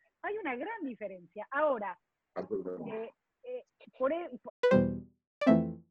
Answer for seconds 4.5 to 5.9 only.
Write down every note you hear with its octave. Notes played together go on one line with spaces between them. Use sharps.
B4
E2 B2 G3 C5
D5
F2 E3 A3 C4 E5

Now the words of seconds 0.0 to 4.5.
hay una gran diferencia. Ahora, eh, eh, por, e,